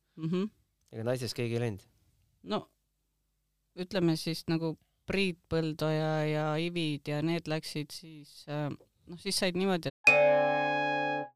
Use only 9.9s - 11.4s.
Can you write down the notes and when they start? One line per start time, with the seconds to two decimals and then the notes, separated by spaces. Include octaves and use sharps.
10.07 D3 C4 G#5 D#7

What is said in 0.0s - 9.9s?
mm. -hmm. ega naistest keegi ei läinud? no ütleme siis nagu Priit Põldoja ja Ivid ja need läksid siis äh, noh, siis said niimoodi,